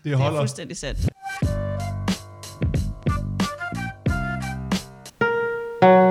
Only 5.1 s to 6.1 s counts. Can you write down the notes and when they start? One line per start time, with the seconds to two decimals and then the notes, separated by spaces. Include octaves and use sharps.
5.21 A#4
5.82 F#3